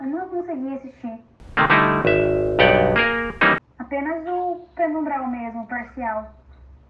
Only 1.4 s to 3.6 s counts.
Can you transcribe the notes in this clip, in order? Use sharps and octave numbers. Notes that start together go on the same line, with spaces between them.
C3 D#3 A3 A#3
D3 G3 A3 D#4 E4
G#1 E5
B1 G2 G4 D5 F#5 G5
A#3 G#4 A#4
E3 G3 A#3 C#4 D#4